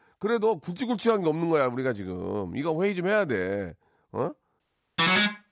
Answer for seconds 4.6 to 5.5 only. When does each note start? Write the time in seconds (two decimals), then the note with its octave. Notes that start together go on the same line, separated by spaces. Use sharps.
4.99 E3
5.07 F#3
5.15 G#3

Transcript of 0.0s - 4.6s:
그래도 굵직굵직한 게 없는 거야 우리가 지금 이거 회의 좀 해야 돼. 어?